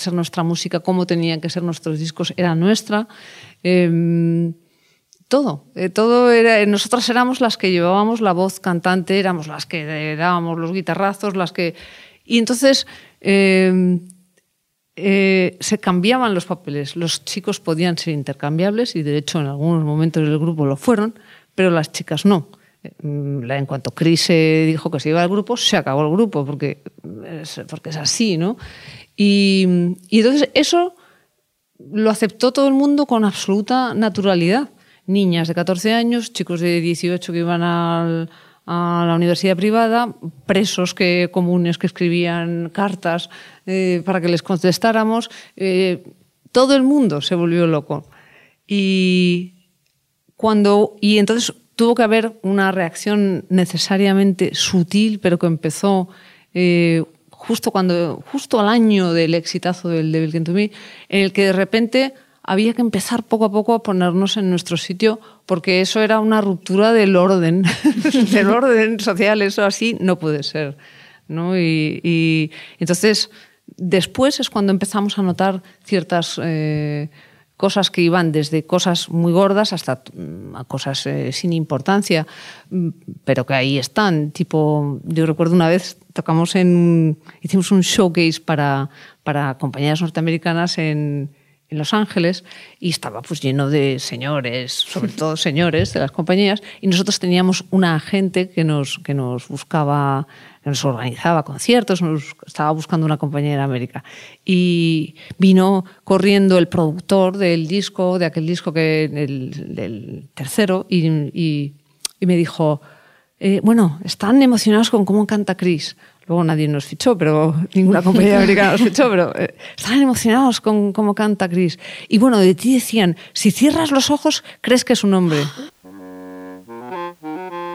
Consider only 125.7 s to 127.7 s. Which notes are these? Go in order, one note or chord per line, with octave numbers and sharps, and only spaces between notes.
F#2
G2
F#2
A#2
B2
F#3
F3
D#3
F#3
F3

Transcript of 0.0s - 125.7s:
ser nuestra música, cómo tenían que ser nuestros discos, era nuestra. Em, todo, eh, todo era, nosotras éramos las que llevábamos la voz cantante, éramos las que dábamos los guitarrazos, las que... Y entonces em, eh, se cambiaban los papeles. Los chicos podían ser intercambiables y de hecho en algunos momentos del grupo lo fueron, pero las chicas no. Mm, en cuanto Chris se dijo que se iba al grupo, se acabó el grupo, porque es, porque es así, ¿no? Y, entonces eso lo aceptó todo el mundo con absoluta naturalidad. Niñas de 14 años, chicos de 18 que iban a la universidad privada, presos que, comunes que escribían cartas eh, para que les contestáramos. Eh, todo el mundo se volvió loco. Y, cuando, y entonces tuvo que haber una reacción necesariamente sutil, pero que empezó eh, justo, cuando, justo al año del exitazo del Devil Can to Me, en el que de repente había que empezar poco a poco a ponernos en nuestro sitio, porque eso era una ruptura del orden, del orden social, eso así no puede ser. ¿no? Y, entonces, después es cuando empezamos a notar ciertas... Eh, cosas que iban desde cosas muy gordas hasta mm, a cosas eh, sin importancia, mm, pero que ahí están. Tipo, yo recuerdo una vez tocamos en, hicimos un showcase para, para compañías norteamericanas en, en Los Ángeles y estaba pues lleno de señores, sobre todo señores de las compañías, y nosotros teníamos una agente que nos, que nos buscaba, que nos organizaba conciertos, nos estaba buscando una compañía en América. Y vino corriendo el productor del disco, de aquel disco que, del, tercero, y, y, me dijo, eh, bueno, están emocionados con cómo canta Chris. Luego nadie nos fichó, pero ninguna compañía americana nos fichó, pero eh, estaban emocionados con cómo canta Chris. Y bueno, de ti decían, si cierras los ojos, crees que es un hombre.